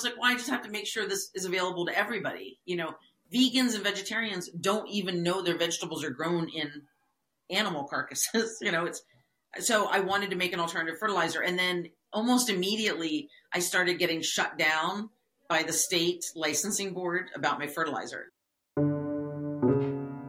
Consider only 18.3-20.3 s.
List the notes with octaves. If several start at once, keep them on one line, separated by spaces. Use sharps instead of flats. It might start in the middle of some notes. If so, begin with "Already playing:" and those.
D3
B2
C#3